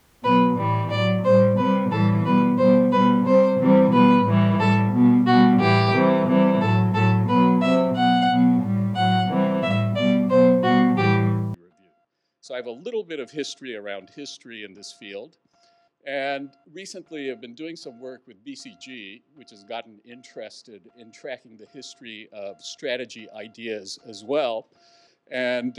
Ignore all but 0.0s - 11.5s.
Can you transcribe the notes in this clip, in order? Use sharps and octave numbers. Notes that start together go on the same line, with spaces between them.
B2 F#3 B4
A2 E3 G3
A2 F#3 D5
A2 G3 C5
C3 G3 B4
A2 E3 G3 A4
B2 G3 B4
B2 G3 C5
B2 G3 B4
C3 G3 C5
C3 E3 G3
B2 G3 B4
A2 E3 G3
A2 G3 A4
B2 G3
B2 G3 F#4
A2 E3 G3 G4
C3 E3 G3
C3 E3 G3
A2 F#3 A4
A2 F#3 A4
B2 F#3 B4
C3 F#3 E5
B2 F#3 F#5
B2 F#3
A2 G3
A2 F#3 F#5
C3 E3 G3
A2 G3 E5
B2 G3 D5
B2 F#3 C5
B2 G3 F#4
A2 E3 G3 G4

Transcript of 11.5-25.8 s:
Review. So I have a little bit of history around history in this field. And recently I've been doing some work with BCG, which has gotten interested in tracking the history of strategy ideas as well. And